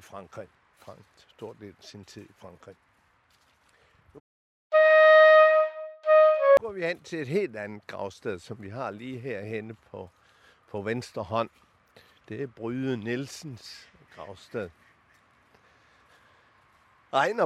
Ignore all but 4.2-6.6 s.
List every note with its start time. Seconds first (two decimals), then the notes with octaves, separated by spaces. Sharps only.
4.73 D#5
6.06 D#5
6.38 C#5